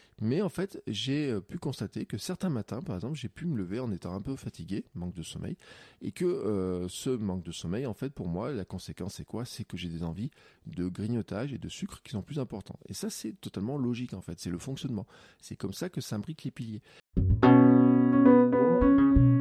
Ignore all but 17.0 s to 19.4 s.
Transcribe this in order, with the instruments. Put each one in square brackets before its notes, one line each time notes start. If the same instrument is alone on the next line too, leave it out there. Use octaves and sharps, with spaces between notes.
[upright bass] F#2
A2
[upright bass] B2 [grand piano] C#4
[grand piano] C#4
B3
B3
[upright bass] F#3
[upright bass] E3 [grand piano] C#4
[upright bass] C#3
B2